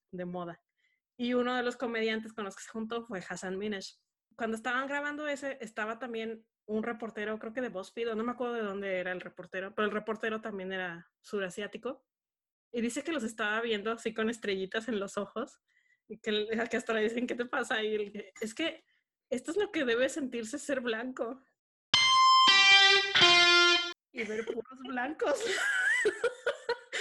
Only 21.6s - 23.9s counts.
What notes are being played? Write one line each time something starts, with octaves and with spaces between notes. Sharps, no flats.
C6
G4
F4